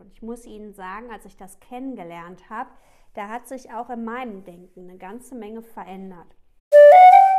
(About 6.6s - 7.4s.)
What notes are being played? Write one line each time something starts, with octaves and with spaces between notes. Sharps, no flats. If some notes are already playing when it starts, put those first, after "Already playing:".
D5
F#5
G5